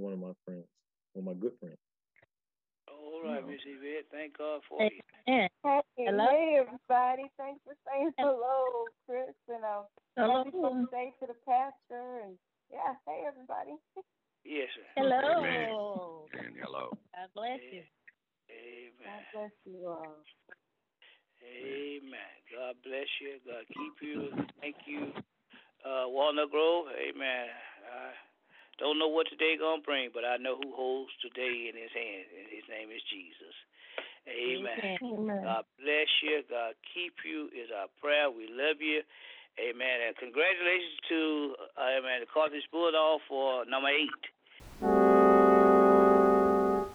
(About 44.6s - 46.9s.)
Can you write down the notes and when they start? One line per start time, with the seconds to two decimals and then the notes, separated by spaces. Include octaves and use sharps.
44.83 G3 A3 C4 F#4 G#4